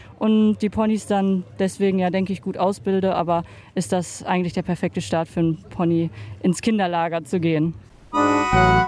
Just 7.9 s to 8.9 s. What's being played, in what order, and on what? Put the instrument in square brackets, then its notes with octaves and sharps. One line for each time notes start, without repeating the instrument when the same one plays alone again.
[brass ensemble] G#2 D4 [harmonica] F#4 B5 D#6
[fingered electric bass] A1 [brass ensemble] F#3 [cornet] F#5